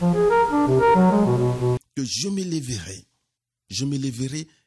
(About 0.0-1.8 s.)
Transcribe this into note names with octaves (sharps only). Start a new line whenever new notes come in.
F3
G#4
A#4
D4
C3
A#4
F#3
G#3
B2
B2
B2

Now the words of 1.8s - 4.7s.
que je m'élèverai je me lèverai